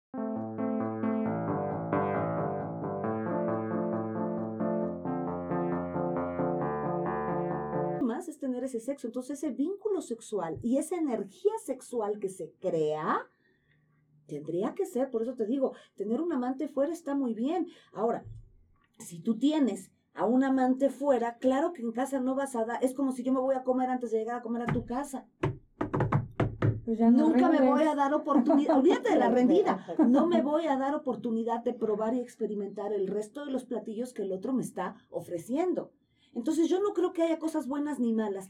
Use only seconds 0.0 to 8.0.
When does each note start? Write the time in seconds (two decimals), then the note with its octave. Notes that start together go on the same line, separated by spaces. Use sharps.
0.14 A3 C4
0.36 A2
0.58 A3 C4
0.80 A2
1.03 A3 C4
1.25 A1
1.47 G2 D3
1.69 A1
1.92 G2 D3
2.14 A1
2.37 G2 D3
2.59 A1
2.82 G2 D3
3.04 A2
3.26 F3 A3 D4
3.48 A2
3.71 F3 A3 D4
3.93 A2
4.15 F3 A3 D4
4.37 A2
4.60 F3 A3 D4
4.82 F2
5.05 D3 F3 C4
5.27 F2
5.49 D3 F3 C4
5.72 F2
5.94 D3 F3 C4
6.16 F2
6.39 D3 F3 C4
6.61 D2
6.83 D3 F3
7.06 D2
7.28 D3 F3
7.50 D2
7.73 D3 F3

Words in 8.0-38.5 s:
más es tener ese sexo. Entonces ese vínculo sexual y esa energía sexual que se crea, tendría que ser, por eso te digo, tener un amante fuera está muy bien. Ahora, si tú tienes a un amante fuera, claro que en casa no vas a dar, es como si yo me voy a comer antes de llegar a comer a tu casa. Pues Nunca me voy a dar oportunidad, olvídate de la rendida, no me voy a dar oportunidad de probar y experimentar el resto de los platillos que el otro me está ofreciendo. Entonces yo no creo que haya cosas buenas ni malas.